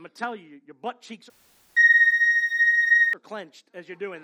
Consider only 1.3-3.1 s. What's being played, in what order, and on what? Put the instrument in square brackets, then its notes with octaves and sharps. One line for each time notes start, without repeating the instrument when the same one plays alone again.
[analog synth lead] A#6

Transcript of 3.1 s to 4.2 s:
are clenched as you're doing